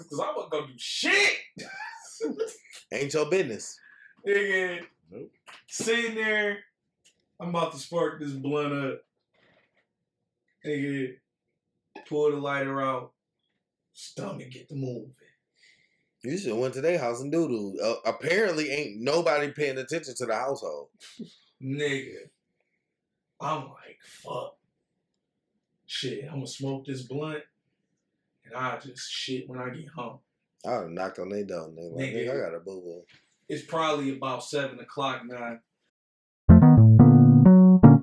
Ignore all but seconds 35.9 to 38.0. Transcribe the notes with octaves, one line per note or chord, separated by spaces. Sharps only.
F2 F3 A3
D#3 B3
A2
A#2 D3 A#3 B3
F#3
A#2 D3 A#3 C#4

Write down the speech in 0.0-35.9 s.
because I'm gonna go do shit. Ain't your business. nigga, Nope. sitting there, I'm about to spark this blunt up. Nigga, pull the lighter out, stomach get to moving. You should have went to their house and doodle. Uh, apparently, ain't nobody paying attention to the household. Nigga. I'm like, fuck. Shit, I'm gonna smoke this blunt and I just shit when I get home. I would have knocked on their door and they like, Nigga. nigga, I got a boo boo. It's probably about seven o'clock now.